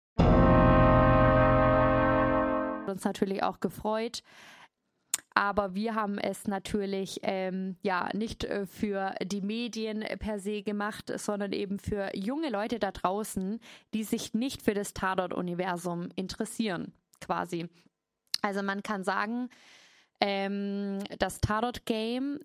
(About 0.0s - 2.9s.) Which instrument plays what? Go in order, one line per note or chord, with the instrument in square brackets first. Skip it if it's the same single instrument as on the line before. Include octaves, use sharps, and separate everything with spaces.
[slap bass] E1 A#1 B2 [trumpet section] A3 C4 D#4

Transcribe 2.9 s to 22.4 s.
uns natürlich auch gefreut. Aber wir haben es natürlich ähm, ja nicht äh, für die Medien per se gemacht, sondern eben für junge Leute da draußen, die sich nicht für das Tatort-Universum interessieren, quasi. Also man kann sagen, ähm, das Tatort-Game